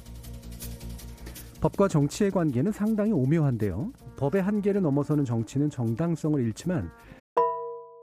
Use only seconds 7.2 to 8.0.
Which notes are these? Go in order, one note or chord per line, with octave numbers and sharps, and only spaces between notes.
A#4 E5 B5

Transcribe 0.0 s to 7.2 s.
법과 정치의 관계는 상당히 오묘한데요. 법의 한계를 넘어서는 정치는 정당성을 잃지만